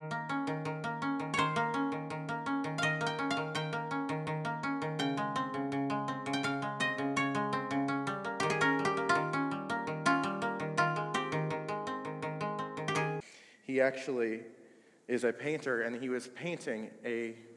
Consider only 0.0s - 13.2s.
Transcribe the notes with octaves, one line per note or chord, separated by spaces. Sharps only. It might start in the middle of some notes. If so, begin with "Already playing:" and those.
Already playing: D#3
A#3
C#4
D#3
D#3
A#3
C#4
D#3
D#3 C5 C#5
A#3
C#4
D#3
D#3
A#3
C#4
D#3
D#3 D#5 F5
A#3
G5
C#4
F5
D#3
D#3 G5
A#3
C#4
D#3
D#3
A#3
C#4
D#3
C#3 G5
G#3
C4
C#3
C#3
G#3
C4
C#3
G5
C#3 F5
G#3
C4 D#5
C#3
C#3 C#5
G#3
C4
C#3
C#4
G3
A#3
D#3 G4
G#4
C#4 A#4
G3
G4
A#3
F4
D#3
C#4
G3
A#3
D#3
C#4 F4
G3
A#3
D#3
D#3 F4
G#3
C4 G4
D#3
D#3
G#3
C4
D#3
D#3
G#3
C4
D#3
G4
D#3 G#4